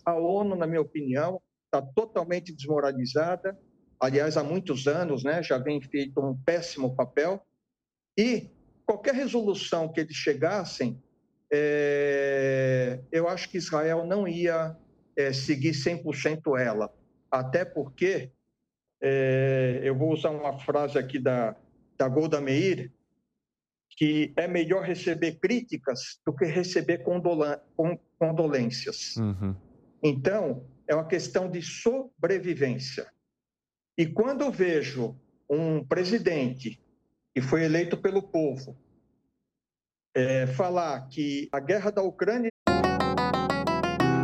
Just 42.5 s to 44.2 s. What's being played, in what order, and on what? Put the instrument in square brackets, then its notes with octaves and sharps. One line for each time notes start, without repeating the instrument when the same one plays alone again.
[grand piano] E1 E2 C#3 F#3 B3 [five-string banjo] F4
[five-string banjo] F#4
C4
B3
C4
C#4
E4
F4
[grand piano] C3 E3 [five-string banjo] F#4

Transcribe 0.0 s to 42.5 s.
a ONU, na minha opinião, está totalmente desmoralizada. Aliás, há muitos anos, né, já vem feito um péssimo papel. E qualquer resolução que eles chegassem, é, eu acho que Israel não ia é, seguir 100% ela. Até porque, é, eu vou usar uma frase aqui da, da Golda Meir, que é melhor receber críticas do que receber condolências. Uhum. Então, é uma questão de sobrevivência. E quando eu vejo um presidente que foi eleito pelo povo, é, falar que a guerra da Ucrânia